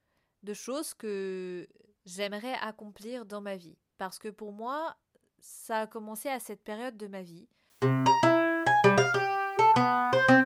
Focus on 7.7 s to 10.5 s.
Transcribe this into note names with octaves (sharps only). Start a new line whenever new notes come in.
C3
A#5
E4
G#5
G3
F5
G4
A4
B3
C5
C4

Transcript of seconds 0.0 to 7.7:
de choses que j'aimerais accomplir dans ma vie. Parce que pour moi, ça a commencé à cette période de ma vie,